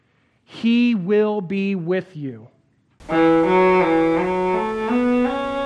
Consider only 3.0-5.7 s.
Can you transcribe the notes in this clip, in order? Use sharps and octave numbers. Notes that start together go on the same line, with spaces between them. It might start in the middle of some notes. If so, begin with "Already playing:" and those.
E3
F#3
E3
F#3
A3
B3
C#4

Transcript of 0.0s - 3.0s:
He will be with you.